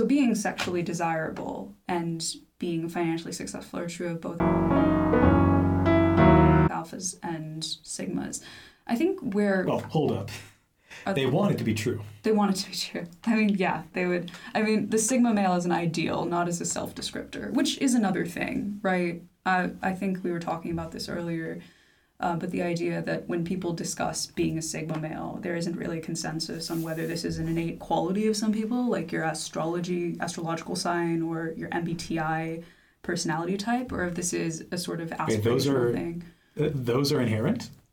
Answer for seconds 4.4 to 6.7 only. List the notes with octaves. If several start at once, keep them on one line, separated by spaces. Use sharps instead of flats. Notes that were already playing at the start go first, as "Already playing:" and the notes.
Already playing: F#1 F#2 E3 E4
C#4
D#4
B3
F#1 F#2 E3 C#4
E4
D#2 D#3 F#3 E4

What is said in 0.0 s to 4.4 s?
being sexually desirable and being financially successful are true of both